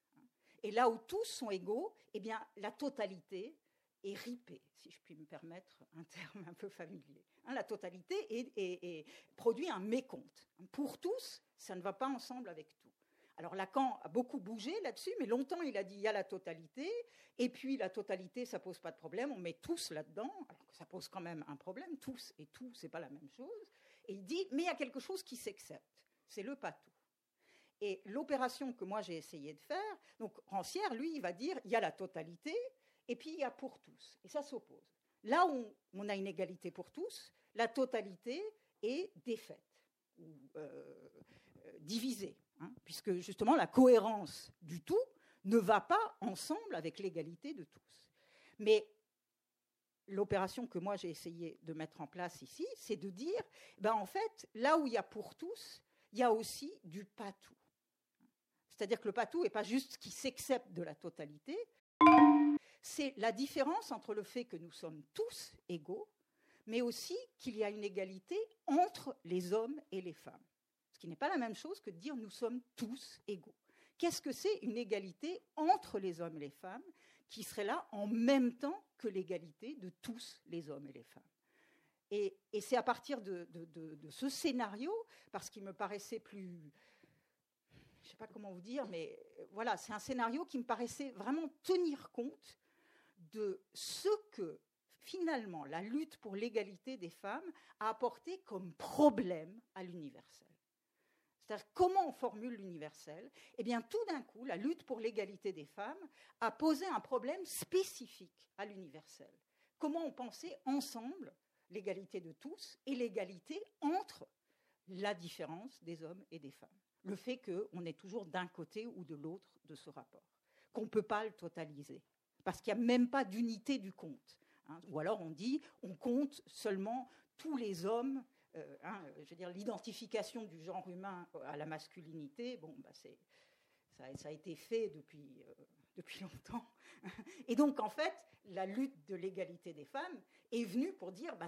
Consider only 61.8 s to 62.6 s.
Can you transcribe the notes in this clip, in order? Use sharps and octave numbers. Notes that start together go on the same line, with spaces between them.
D#4
F5
F#5
D4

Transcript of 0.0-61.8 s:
Hein. Et là où tous sont égaux, eh bien, la totalité est ripée, si je puis me permettre un terme un peu familier. Hein, la totalité produit un mécompte. Pour tous, ça ne va pas ensemble avec tout. Alors Lacan a beaucoup bougé là-dessus, mais longtemps il a dit il y a la totalité, et puis la totalité ça pose pas de problème, on met tous là-dedans, alors que ça pose quand même un problème, tous et tout c'est pas la même chose. Et il dit mais il y a quelque chose qui s'accepte, c'est le pas tout. Et l'opération que moi j'ai essayé de faire, donc Rancière lui il va dire il y a la totalité, et puis il y a pour tous, et ça s'oppose. Là où on a une égalité pour tous, la totalité est défaite ou euh, euh, divisée, hein, puisque justement la cohérence du tout ne va pas ensemble avec l'égalité de tous. Mais l'opération que moi j'ai essayé de mettre en place ici, c'est de dire, ben en fait, là où il y a pour tous, il y a aussi du pas tout. C'est-à-dire que le patou n'est pas juste ce qui s'accepte de la totalité,